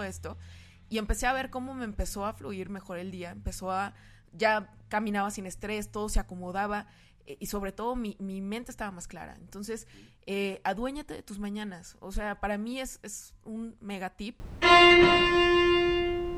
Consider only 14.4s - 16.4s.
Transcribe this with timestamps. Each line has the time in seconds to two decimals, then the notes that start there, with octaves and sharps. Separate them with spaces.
14.63 F4
15.03 F4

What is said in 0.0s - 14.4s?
esto y empecé a ver cómo me empezó a fluir mejor el día, empezó a, ya caminaba sin estrés, todo se acomodaba eh, y sobre todo mi, mi, mente estaba más clara. Entonces, eh, aduéñate de tus mañanas. O sea, para mí es, es, un mega tip.